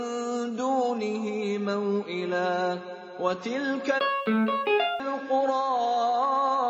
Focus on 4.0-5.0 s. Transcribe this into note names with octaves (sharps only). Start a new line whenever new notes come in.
C#5
A3
C#5
G#4
F5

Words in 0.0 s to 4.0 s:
دُونِهِ مَوْئِلًا. وَتِلْكَ